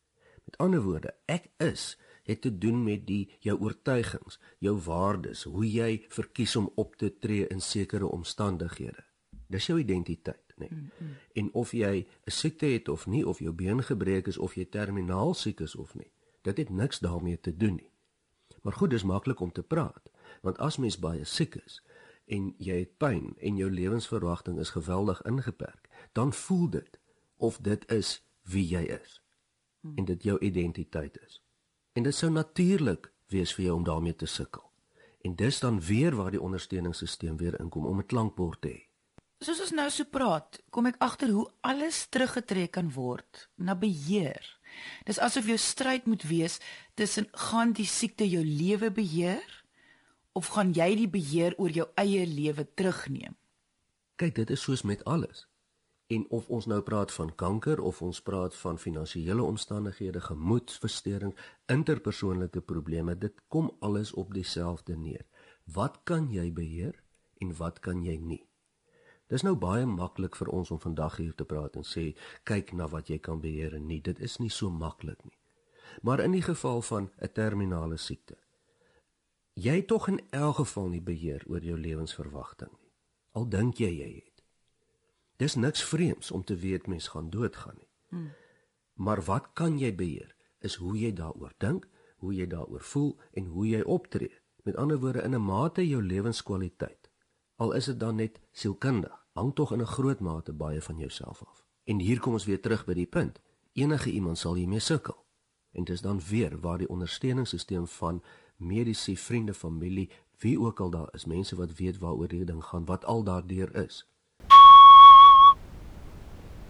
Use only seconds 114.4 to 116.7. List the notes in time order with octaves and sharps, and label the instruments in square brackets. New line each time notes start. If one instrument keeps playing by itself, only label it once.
[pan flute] C#6